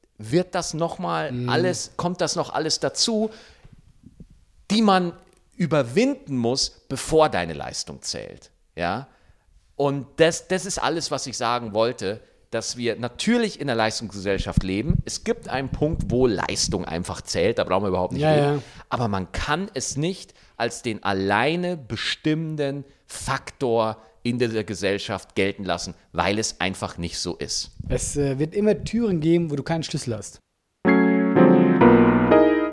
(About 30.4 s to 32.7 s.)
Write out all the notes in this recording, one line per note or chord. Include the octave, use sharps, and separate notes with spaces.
F#3 A3 C#4 G#6 C7
D3 F3 F#3 G#3 C4
B1 A#3 B3 F4 A#4 B4
D#4 E4 G#4 A#4 D#5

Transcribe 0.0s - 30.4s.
wird das noch mal alles, kommt das noch alles dazu, die man überwinden muss, bevor deine Leistung zählt, ja. Und das, das ist alles, was ich sagen wollte, dass wir natürlich in der Leistungsgesellschaft leben. Es gibt einen Punkt, wo Leistung einfach zählt, da brauchen wir überhaupt nicht Ja, reden. ja. Aber man kann es nicht als den alleine bestimmenden Faktor in dieser Gesellschaft gelten lassen, weil es einfach nicht so ist. Es äh, wird immer Türen geben, wo du keinen Schlüssel hast.